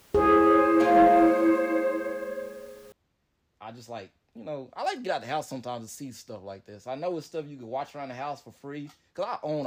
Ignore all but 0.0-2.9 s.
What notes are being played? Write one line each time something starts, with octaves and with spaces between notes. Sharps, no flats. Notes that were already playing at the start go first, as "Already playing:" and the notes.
E4 G#4 C5 C#5
G#3 A#3 F4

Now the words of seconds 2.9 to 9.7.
I just like you know I like to get out the house sometimes to see stuff like this. I know it's stuff you can watch around the house for free because I own